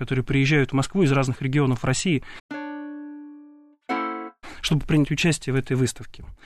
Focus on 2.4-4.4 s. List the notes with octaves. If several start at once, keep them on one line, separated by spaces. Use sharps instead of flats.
D4 C#5
A#3 C#4 E4 A4 C5 F#5